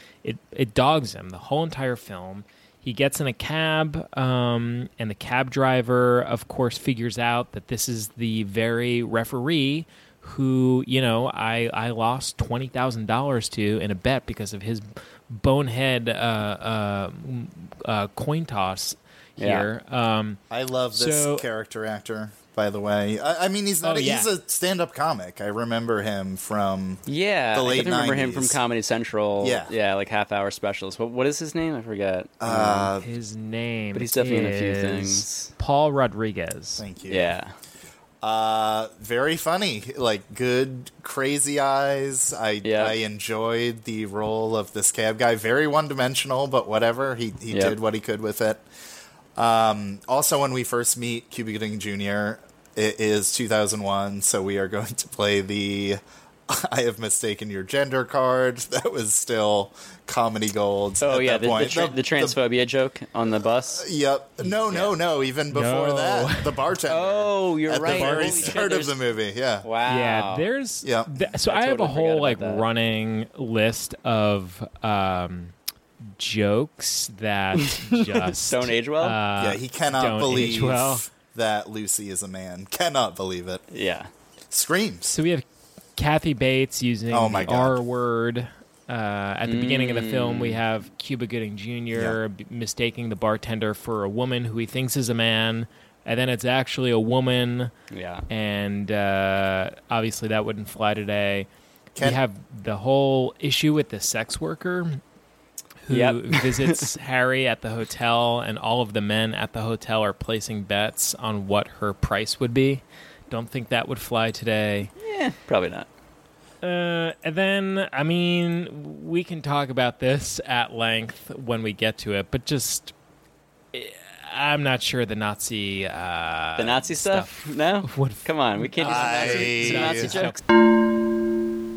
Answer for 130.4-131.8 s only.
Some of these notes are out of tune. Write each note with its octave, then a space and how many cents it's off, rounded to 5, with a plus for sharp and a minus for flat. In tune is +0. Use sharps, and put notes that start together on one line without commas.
A3 +20 F4 -25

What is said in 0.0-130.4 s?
it it dogs him the whole entire film. He gets in a cab, um, and the cab driver, of course, figures out that this is the very referee who, you know, I, I lost twenty thousand dollars to in a bet because of his bonehead uh, uh, uh, coin toss here. Um, I love this so- character actor. By the way, I, I mean he's not. Oh, a, yeah. He's a stand-up comic. I remember him from Yeah, the I late definitely remember him from Comedy Central. Yeah. yeah, like half hour specials. What what is his name? I forget. Uh, his name, but he's definitely in a few things. Paul Rodriguez. Thank you. Yeah, Uh, very funny. Like good crazy eyes. I I enjoyed the role of this cab guy. Very one dimensional, but whatever. He he Yep. did what he could with it. Um, also, when we first meet Cuba Gooding Jr., it is 2001, so we are going to play the "I have mistaken your gender" card. That was still comedy gold. Oh at yeah, that the, the, tra- The- the transphobia joke on the bus. Yep. No, no, no. Even before No. that, the bartender. Oh, you're at right. the very Holy shit, start of the movie. Yeah. Wow. Yeah, there's Yeah. th- so I I, have a whole like that. running list of um, jokes that just Don't age well? uh, yeah, he cannot don't believe age well. that Lucy is a man. Cannot believe it. Yeah. Screams. So we have Kathy Bates using Oh my the God. R word. Uh, at the beginning of the film, we Mm. have Cuba Gooding Jr. b- mistaking the bartender for a woman who he thinks is a man, and then it's actually a woman. Yeah. And uh, obviously, that wouldn't fly today. Can- we have the whole issue with the sex worker who Yep. visits Harry at the hotel, and all of the men at the hotel are placing bets on what her price would be. Don't think that would fly today. Yeah, probably not. Uh, and then, I mean, we can talk about this at length when we get to it, but just. I'm not sure the Nazi. Uh, The Nazi stuff? No, would come on, we can't do some Nazi, some Nazi I jokes.